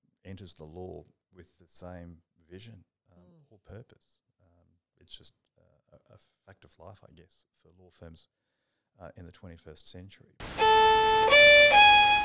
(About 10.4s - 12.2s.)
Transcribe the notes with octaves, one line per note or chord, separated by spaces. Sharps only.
A4
D5
G#5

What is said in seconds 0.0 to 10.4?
enters the law with the same vision um, mm. or purpose. Um, it's just uh, a, a, fact of life, I guess, for law firms uh, in the 21st century.